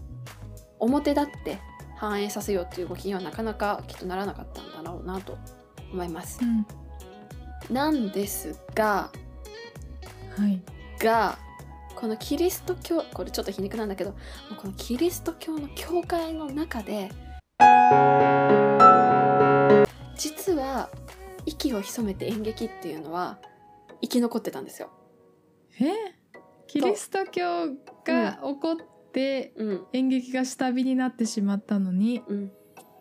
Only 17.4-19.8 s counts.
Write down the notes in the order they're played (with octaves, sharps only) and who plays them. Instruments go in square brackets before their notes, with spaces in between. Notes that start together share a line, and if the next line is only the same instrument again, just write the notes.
[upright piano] B3 G#5
C#3
C#3
G#3
B3 E6
C#3
C#3
G#3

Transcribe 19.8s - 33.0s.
実は息を潜めて演劇っていうのは生き残ってたんですよ。え？キリスト教が起こってうん。演劇が下火になってしまったのにうん、